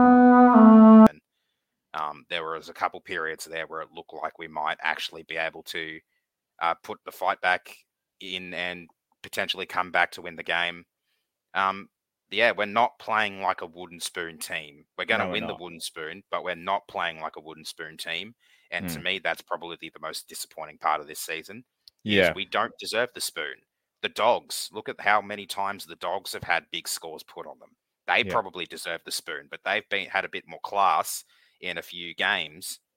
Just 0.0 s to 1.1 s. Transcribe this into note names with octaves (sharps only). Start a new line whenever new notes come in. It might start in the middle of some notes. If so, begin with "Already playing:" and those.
Already playing: B3
A3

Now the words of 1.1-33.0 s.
And um, there was a couple periods there where it looked like we might actually be able to uh, put the fight back in and potentially come back to win the game. Um, yeah, we're not playing like a wooden spoon team. We're going to no, win the wooden spoon, but we're not playing like a wooden spoon team. And mm. to hmm. me, that's probably the most disappointing part of this season. Yeah, we don't deserve the spoon. The dogs. Look at how many times the dogs have had big scores put on them. They yeah. probably deserve the spoon, but they've been had a bit more class in a few games